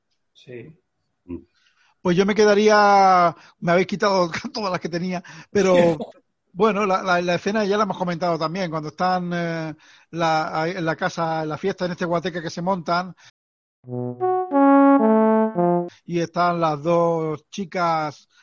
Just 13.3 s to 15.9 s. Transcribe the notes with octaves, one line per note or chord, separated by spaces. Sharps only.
B2
F#4
C#4
A3
F3